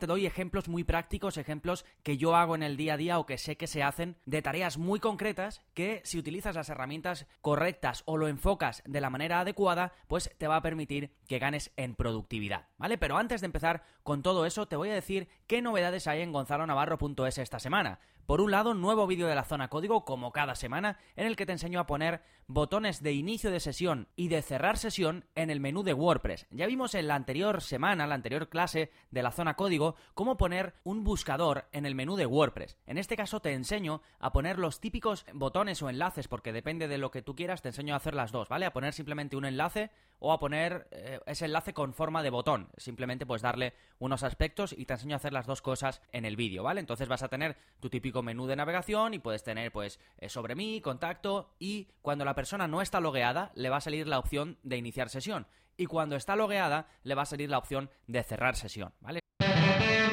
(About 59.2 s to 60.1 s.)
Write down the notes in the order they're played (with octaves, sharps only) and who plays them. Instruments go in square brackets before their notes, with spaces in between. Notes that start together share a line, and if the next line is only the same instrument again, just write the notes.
[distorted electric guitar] G3
E3
G3
A3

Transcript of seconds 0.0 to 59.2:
te doy ejemplos muy prácticos, ejemplos que yo hago en el día a día o que sé que se hacen de tareas muy concretas que si utilizas las herramientas correctas o lo enfocas de la manera adecuada, pues te va a permitir que ganes en productividad, ¿vale? Pero antes de empezar con todo eso, te voy a decir qué novedades hay en gonzalonavarro.es esta semana. Por un lado, nuevo vídeo de la zona código, como cada semana, en el que te enseño a poner botones de inicio de sesión y de cerrar sesión en el menú de WordPress. Ya vimos en la anterior semana, la anterior clase de la zona código, cómo poner un buscador en el menú de WordPress. En este caso te enseño a poner los típicos botones o enlaces, porque depende de lo que tú quieras, te enseño a hacer las dos, ¿vale? A poner simplemente un enlace o a poner eh, ese enlace con forma de botón. Simplemente pues darle unos aspectos y te enseño a hacer las dos cosas en el vídeo, ¿vale? Entonces vas a tener tu típico menú de navegación y puedes tener pues eh, sobre mí, contacto y cuando la persona no está logueada le va a salir la opción de iniciar sesión y cuando está logueada le va a salir la opción de cerrar sesión, ¿vale?